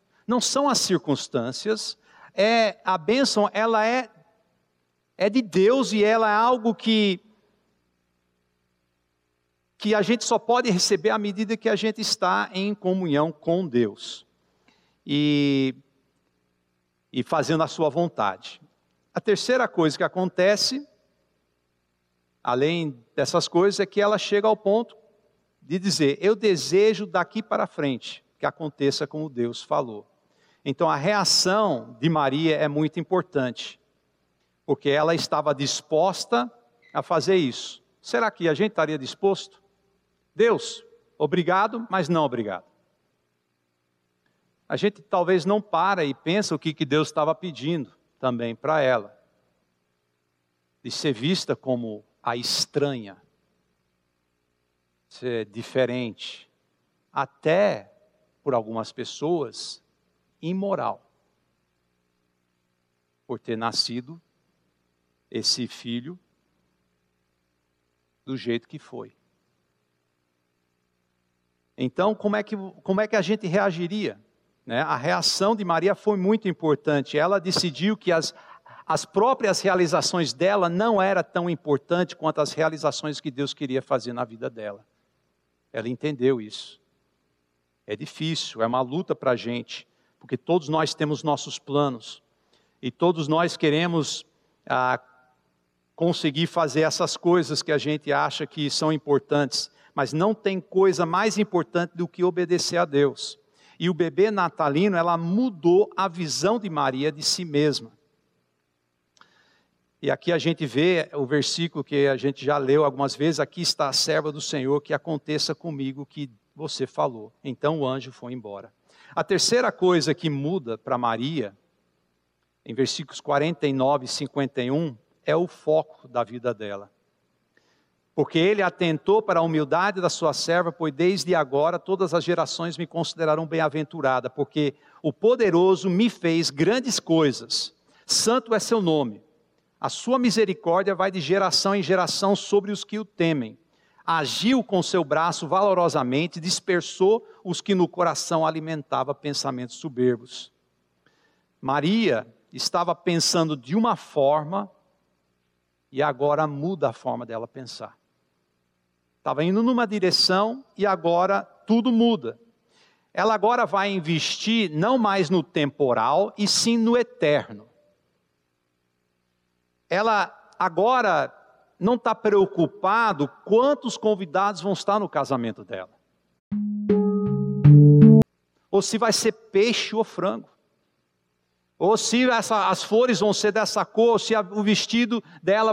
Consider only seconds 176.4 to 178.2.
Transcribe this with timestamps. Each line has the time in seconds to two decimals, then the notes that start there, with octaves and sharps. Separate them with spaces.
176.52 G#3
176.89 G3 G#4
177.26 C#3
177.65 D3
178.02 A3